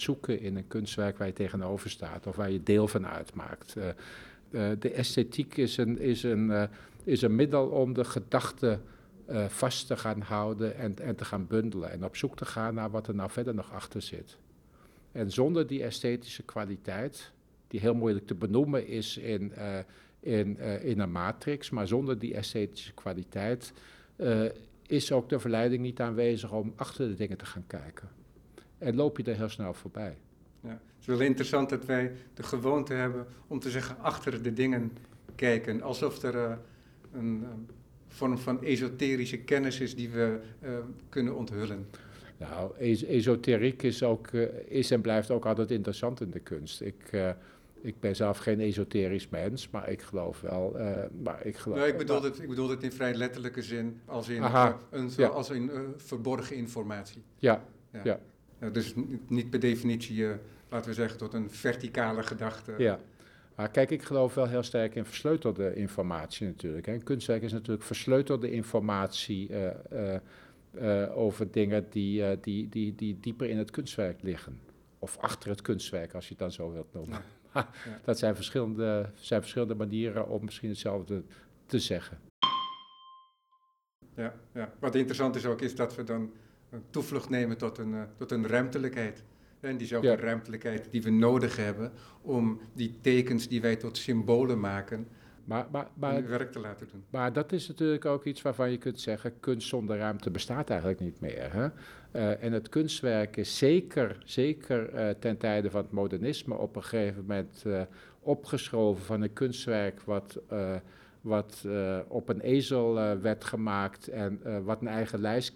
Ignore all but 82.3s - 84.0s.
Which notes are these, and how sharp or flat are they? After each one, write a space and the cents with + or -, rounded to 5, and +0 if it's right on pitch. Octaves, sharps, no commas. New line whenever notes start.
C6 +5